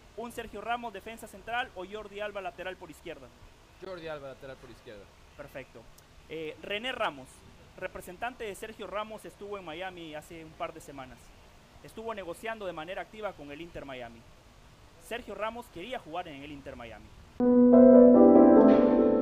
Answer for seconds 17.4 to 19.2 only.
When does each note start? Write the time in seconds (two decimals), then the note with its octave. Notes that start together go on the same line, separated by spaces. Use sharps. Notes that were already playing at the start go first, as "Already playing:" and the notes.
Already playing: B3
17.73 B3 C5 E5
17.93 B4 D5
18.14 D4 E4 G4
18.35 C4 E4
18.56 A3 B3 C4
18.99 A4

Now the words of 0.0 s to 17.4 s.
¿Un Sergio Ramos defensa central o Jordi Alba lateral por izquierda? Jordi Alba, lateral por izquierda. Perfecto. Eh, René Ramos, representante de Sergio Ramos, estuvo en Miami hace un par de semanas. Estuvo negociando de manera activa con el Inter Miami. Sergio Ramos quería jugar en el Inter Miami.